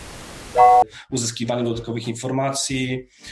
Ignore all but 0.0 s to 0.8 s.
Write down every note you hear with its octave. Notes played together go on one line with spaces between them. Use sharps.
B4 D#5 F#5 A#5 C#6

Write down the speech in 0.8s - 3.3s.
uzyskiwaniem dodatkowych informacji,